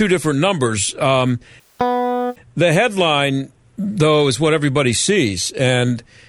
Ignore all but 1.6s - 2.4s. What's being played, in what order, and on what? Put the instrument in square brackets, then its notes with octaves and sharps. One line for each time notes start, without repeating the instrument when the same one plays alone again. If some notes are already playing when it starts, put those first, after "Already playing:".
[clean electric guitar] B3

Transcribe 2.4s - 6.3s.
the headline, though, is what everybody sees, and